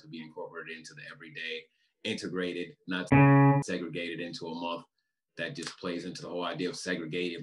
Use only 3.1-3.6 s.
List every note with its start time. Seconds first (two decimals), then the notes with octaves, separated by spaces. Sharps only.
3.12 C#3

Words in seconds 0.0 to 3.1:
to be incorporated into the everyday, integrated, not